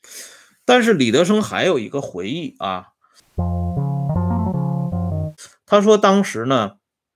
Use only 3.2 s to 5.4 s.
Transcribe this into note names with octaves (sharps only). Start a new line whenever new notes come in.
F2 F3
C#3
D#3
F#2 F3
A#3
A3
F#3
C#3 F3
F#2 F3
D#3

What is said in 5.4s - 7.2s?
他说当时呢，